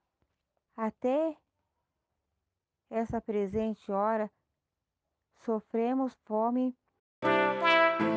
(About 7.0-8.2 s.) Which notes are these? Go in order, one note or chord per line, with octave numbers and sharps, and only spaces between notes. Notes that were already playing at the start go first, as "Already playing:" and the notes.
C3 G3 D4 E4
E4
A2 E3 A3 C4 E4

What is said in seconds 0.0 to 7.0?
Até essa presente hora sofremos fome